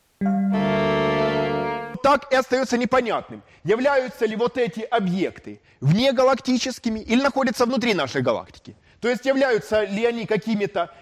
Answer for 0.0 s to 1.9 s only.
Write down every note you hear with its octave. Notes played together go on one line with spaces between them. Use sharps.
G3 F5
D2 A3 A#3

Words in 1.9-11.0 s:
так и остается непонятным, являются ли вот эти объекты внегалактическими или находятся внутри нашей галактики. То есть являются ли они какими-то